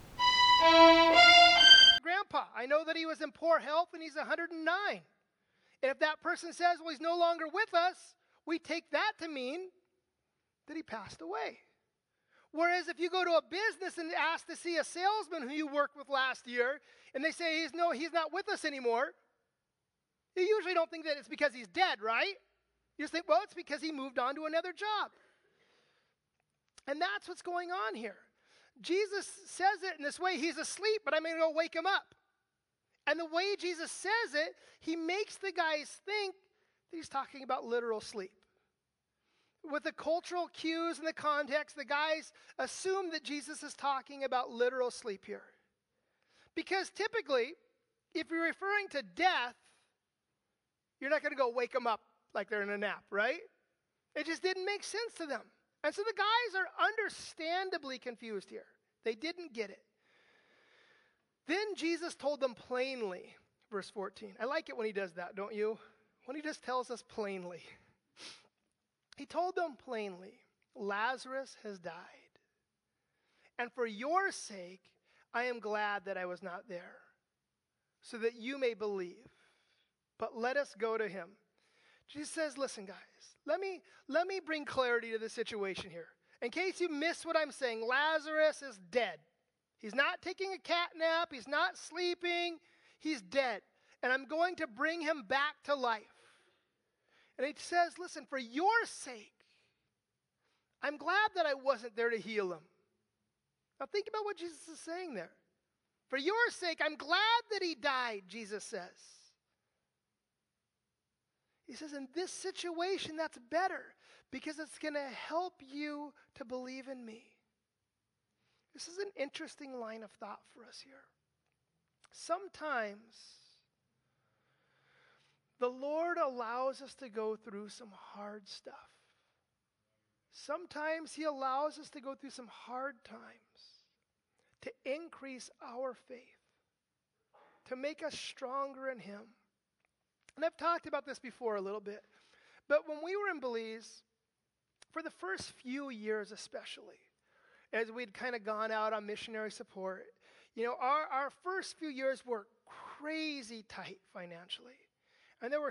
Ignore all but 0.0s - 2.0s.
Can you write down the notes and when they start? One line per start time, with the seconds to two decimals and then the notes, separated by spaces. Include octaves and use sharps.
0.21 B5
0.62 E4
1.13 F5
1.59 G6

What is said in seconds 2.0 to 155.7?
grandpa? I know that he was in poor health and he's 109. And if that person says, Well, he's no longer with us, we take that to mean that he passed away. Whereas if you go to a business and ask to see a salesman who you worked with last year, and they say he's no, he's not with us anymore, you usually don't think that it's because he's dead, right? You just think, well, it's because he moved on to another job. And that's what's going on here. Jesus says it in this way he's asleep, but I'm to go wake him up. And the way Jesus says it, he makes the guys think that he's talking about literal sleep with the cultural cues and the context, the guys assume that Jesus is talking about literal sleep here. Because typically, if you're referring to death, you're not going to go wake them up like they're in a nap, right? It just didn't make sense to them. And so the guys are understandably confused here. They didn't get it. Then Jesus told them plainly, verse 14. I like it when he does that, don't you? When he just tells us plainly. He told them plainly, Lazarus has died. And for your sake, I am glad that I was not there, so that you may believe. But let us go to him. Jesus says, Listen, guys, let me, let me bring clarity to the situation here. In case you miss what I'm saying, Lazarus is dead. He's not taking a cat nap, he's not sleeping, he's dead. And I'm going to bring him back to life. And he says, Listen, for your sake, I'm glad that I wasn't there to heal him. Now, think about what Jesus is saying there. For your sake, I'm glad that he died, Jesus says. He says, in this situation, that's better because it's going to help you to believe in me. This is an interesting line of thought for us here. Sometimes the Lord allows us to go through some hard stuff. Sometimes He allows us to go through some hard times to increase our faith, to make us stronger in Him. And I've talked about this before a little bit, but when we were in Belize, for the first few years especially, as we'd kind of gone out on missionary support, you know, our, our first few years were crazy tight financially. And there were